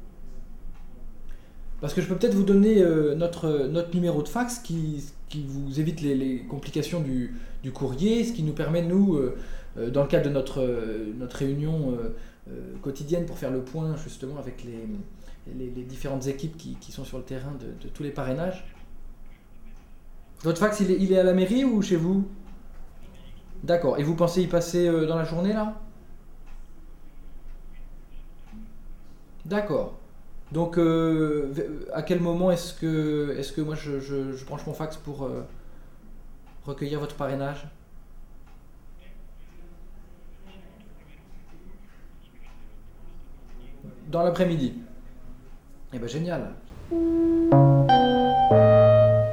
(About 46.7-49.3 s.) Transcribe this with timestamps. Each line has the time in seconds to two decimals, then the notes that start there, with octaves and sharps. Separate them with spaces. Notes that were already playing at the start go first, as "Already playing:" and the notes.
46.92 E4
47.52 C#3
47.89 B3 G5
48.51 A2 D#5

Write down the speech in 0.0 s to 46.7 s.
Parce que je peux peut-être vous donner euh, notre numéro de fax qui, qui vous évite les, complications du, courrier, ce qui nous permet, nous, euh, euh, dans le cadre de notre, euh, réunion quotidienne pour faire le point justement avec les, différentes équipes qui, sont sur le terrain de, tous les parrainages. Votre fax, il est, à la mairie ou chez vous? D'accord. Et vous pensez y passer dans la journée là? D'accord. Donc, euh, à quel moment est-ce que, est que moi je, je- branche mon fax pour euh, recueillir votre parrainage? Dans l'après-midi. Eh ben génial,